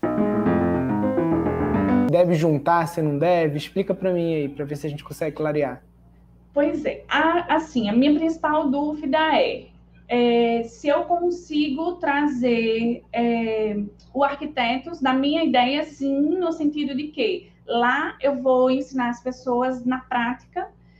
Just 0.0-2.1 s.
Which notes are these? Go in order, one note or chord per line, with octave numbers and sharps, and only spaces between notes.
B1
G#3
A2
F2
F2
C3
G#2
C4
E3
E1
E1
D2
G2
B3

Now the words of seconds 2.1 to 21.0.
deve juntar, se não deve? Explica para mim aí, para ver se a gente consegue clarear. Pois é, a, assim, a minha principal dúvida é, é se eu consigo trazer é, o arquitetos da minha ideia, sim, no sentido de que lá eu vou ensinar as pessoas na prática